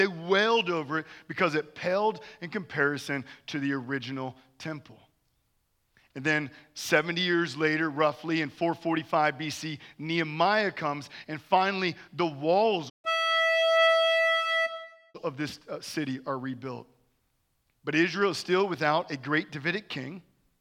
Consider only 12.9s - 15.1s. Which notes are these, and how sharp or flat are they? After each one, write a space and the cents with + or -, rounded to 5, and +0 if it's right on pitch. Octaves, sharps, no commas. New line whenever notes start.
E5 -10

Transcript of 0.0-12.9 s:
They wailed over it because it paled in comparison to the original temple. And then 70 years later, roughly in 445 BC, Nehemiah comes, and finally the walls